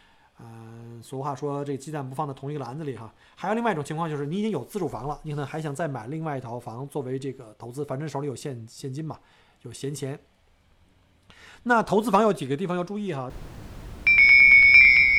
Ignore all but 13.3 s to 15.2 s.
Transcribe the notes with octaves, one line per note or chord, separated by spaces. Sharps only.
D7
C#7
C#7
C#7
C#7
C#7
D7
C7
C#7
D7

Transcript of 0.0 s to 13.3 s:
嗯，俗话说这鸡蛋不放在同一个篮子里哈。还有另外一种情况，就是你已经有自住房了，你可能还想再买另外一套房作为这个投资，反正手里有现现金嘛，有闲钱。那投资房有几个地方要注意哈。